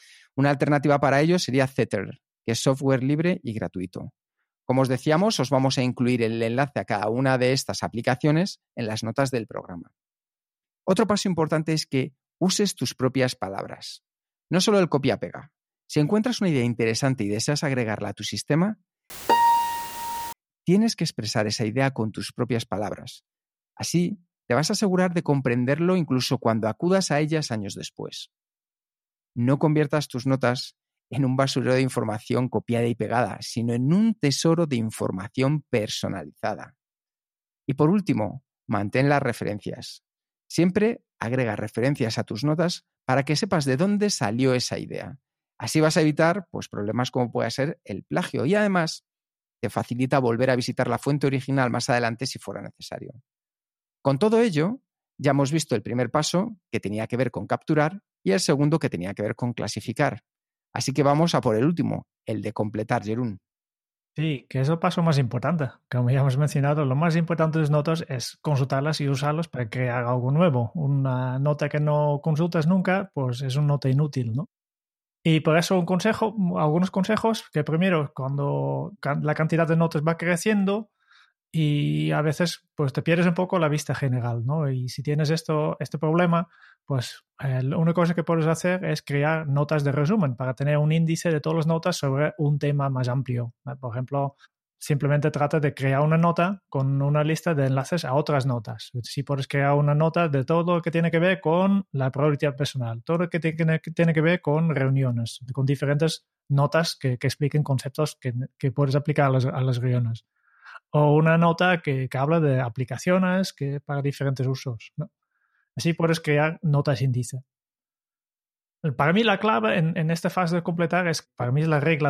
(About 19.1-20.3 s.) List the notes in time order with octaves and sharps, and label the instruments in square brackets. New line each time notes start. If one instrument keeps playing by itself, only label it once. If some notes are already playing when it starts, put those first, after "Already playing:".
[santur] A#5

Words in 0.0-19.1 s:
una alternativa para ello sería Zettel, que es software libre y gratuito. Como os decíamos, os vamos a incluir el enlace a cada una de estas aplicaciones en las notas del programa. Otro paso importante es que uses tus propias palabras. No solo el copia-pega. Si encuentras una idea interesante y deseas agregarla a tu sistema,